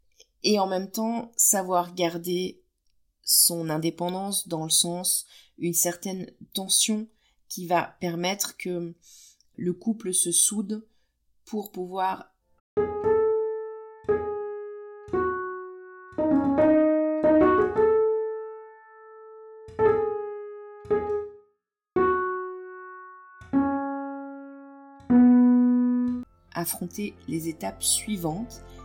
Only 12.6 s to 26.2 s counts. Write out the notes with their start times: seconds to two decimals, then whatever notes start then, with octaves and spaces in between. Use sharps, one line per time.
12.77 G#4
13.04 A4
14.09 G#4
15.13 F#4
16.18 D#4
16.31 C#4
16.44 C#4
16.58 D#4
17.24 D#4
17.41 F#4
17.58 G#4
17.76 A4
19.79 A4
19.85 G#4
20.90 G#4
21.96 F#4
23.53 C#4
25.10 B3